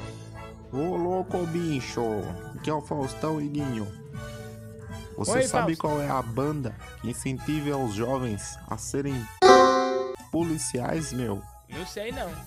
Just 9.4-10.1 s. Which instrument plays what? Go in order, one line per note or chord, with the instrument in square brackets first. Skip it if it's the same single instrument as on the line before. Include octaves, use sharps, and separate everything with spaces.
[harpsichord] F#4
G4
C4